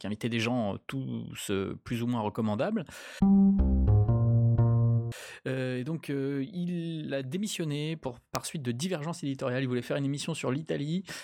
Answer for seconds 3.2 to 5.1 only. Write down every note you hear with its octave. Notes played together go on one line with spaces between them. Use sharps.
G3
C2
G#2
A#2
A#2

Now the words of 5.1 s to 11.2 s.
Euh, et donc euh, il a démissionné pour par suite de divergences éditoriales. Il voulait faire une émission sur l'Italie